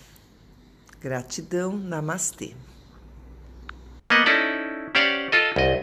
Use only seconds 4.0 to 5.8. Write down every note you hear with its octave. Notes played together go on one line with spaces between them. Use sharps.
A#3 B3 D#5 F#5
C#4 D#4 E4 A4 D5
C#4 G4 C5 D5 F5 F#5
F4 A4 D#5
C2 D#5